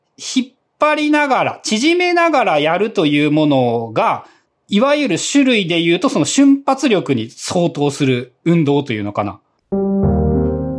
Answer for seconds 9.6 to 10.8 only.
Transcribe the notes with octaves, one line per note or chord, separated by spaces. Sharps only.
G3
D#2
C4